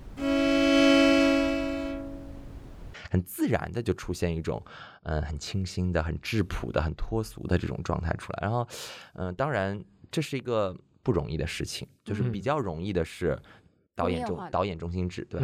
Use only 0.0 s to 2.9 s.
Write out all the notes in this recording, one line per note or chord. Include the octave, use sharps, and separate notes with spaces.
C#4 E4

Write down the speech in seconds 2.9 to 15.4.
很自然的就出现一种嗯、很清新的、很质朴的、很脱俗的这种状态出来。然后，嗯、当然这是一个不容易的事情，就是比较容易的是导演中导演中心制，对吧？